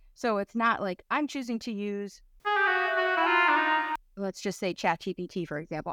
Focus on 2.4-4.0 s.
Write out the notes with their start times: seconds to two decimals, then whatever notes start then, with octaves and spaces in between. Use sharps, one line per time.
2.46 G#4
2.57 G4
2.67 F#4 F5
2.87 E5
2.97 F#4
3.07 F5
3.17 E4
3.27 F4 A#5
3.48 D4
3.57 D#4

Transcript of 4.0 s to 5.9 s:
let's just say ChatGPT, for example.